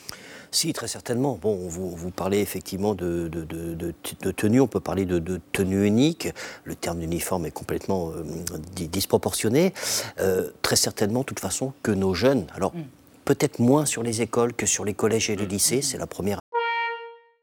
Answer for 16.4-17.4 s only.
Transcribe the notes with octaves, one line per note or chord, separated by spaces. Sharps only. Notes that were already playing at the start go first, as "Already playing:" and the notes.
A#4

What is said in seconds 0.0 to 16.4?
Si, très certainement. Vous, parlez effectivement de, tenue, on peut parler de, tenue unique. Le terme d'uniforme est complètement euh, di- disproportionné. Euh, très certainement, de toute façon, que nos jeunes, alors peut-être moins sur les écoles que sur les collèges et les lycées, c'est la première